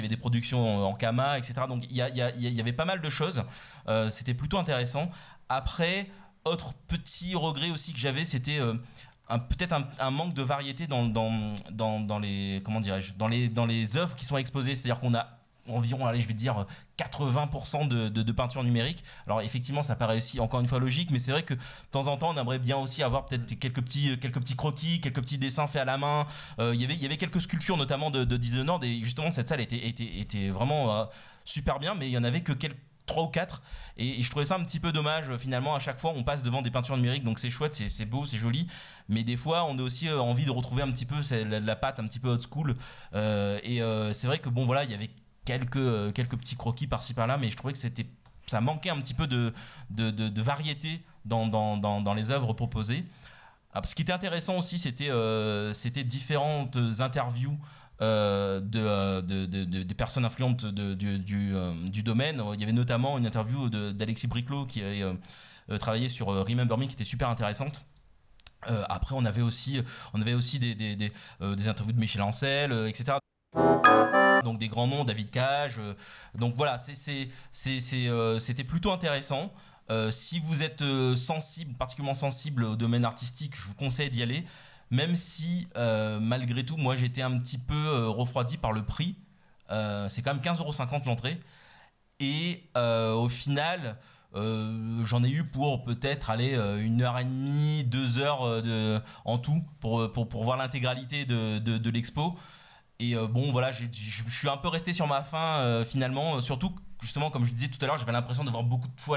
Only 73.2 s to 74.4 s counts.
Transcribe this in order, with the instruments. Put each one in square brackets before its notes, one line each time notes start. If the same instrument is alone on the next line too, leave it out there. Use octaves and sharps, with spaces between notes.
[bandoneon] E2 C3 E3
[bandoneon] A2 D3 B3 [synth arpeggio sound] D#6 G#6
[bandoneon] G3 C4 D5